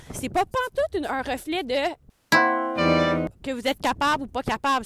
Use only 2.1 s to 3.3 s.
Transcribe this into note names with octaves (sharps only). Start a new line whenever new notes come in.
A#3 C4 E4 F#5
E2 G3 D#4 D5